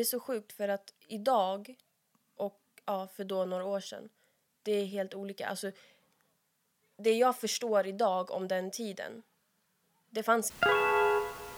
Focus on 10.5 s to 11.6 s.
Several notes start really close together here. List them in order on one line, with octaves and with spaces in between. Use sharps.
F5 G#4 B4 C#6 A5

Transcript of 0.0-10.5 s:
är så sjukt för att idag och ja, för då några år sedan, det är helt olika. Alltså, det jag förstår idag om den tiden, det fanns